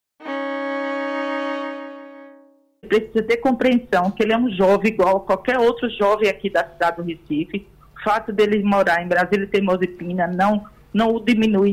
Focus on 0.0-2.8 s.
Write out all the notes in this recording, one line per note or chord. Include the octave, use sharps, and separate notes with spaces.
C#4 D#4